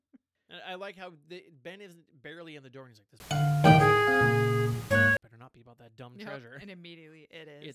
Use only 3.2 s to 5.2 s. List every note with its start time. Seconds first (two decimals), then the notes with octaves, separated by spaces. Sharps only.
3.31 D3 F5 F#5
3.64 D#2 A2 D#3 G5
3.80 G#4
4.07 C4 F5
4.21 A#2 C#3 A#3
4.91 G#2 A#3 C#5 F#6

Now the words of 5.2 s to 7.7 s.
better not be about that dumb Yep, treasure. and immediately it is.